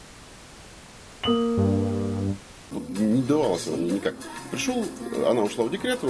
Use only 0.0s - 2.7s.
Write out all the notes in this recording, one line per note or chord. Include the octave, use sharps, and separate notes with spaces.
A#3 D#6 F#7
G2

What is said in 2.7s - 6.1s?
не давалась она мне никак. Пришел, она ушла в декрет, и у